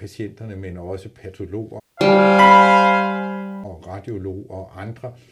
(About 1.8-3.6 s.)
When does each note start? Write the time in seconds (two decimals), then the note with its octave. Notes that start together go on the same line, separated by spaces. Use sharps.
2.01 G3 C5 F5 G#5
2.39 B5